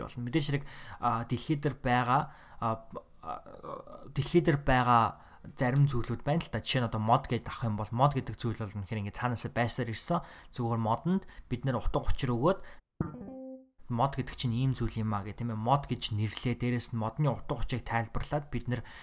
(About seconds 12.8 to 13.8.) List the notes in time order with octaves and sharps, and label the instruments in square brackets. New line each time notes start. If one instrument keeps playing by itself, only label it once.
[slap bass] D3
A#3
B3
G3
C4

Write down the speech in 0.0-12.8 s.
байна мэдээж хэрэг дэлхийд дээр байгаа дэлхийд дээр байгаа зарим зүйлүүд байна л да. Жишээ нь одоо мод гэж авах юм бол мод гэдэг зүйл бол үнэхээр ингээ цаанаасаа байсаар ирсэн. Зүгээр модонд бид нэр утга учир өгөөд